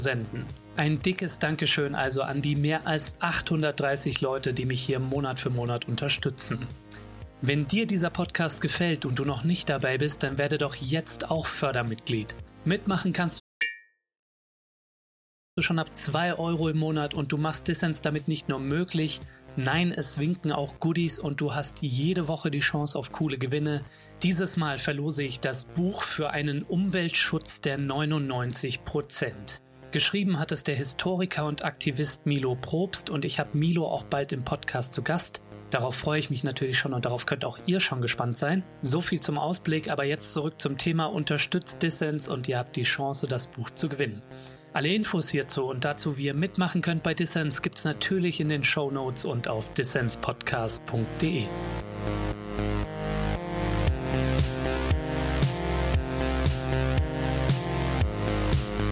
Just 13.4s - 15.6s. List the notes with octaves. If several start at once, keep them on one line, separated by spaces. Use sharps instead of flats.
A6 A#6 C#7 D7 F7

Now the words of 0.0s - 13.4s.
senden. Ein dickes Dankeschön also an die mehr als 830 Leute, die mich hier Monat für Monat unterstützen. Wenn dir dieser Podcast gefällt und du noch nicht dabei bist, dann werde doch jetzt auch Fördermitglied. Mitmachen kannst